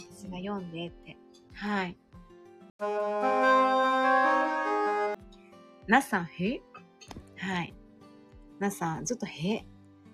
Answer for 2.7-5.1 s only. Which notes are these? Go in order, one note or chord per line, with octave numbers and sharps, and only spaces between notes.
G#3
G#3
C4
C5
C5
C4
C#5
D#4
D#4
G#4
G#3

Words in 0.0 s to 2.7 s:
私が読んでって。はい。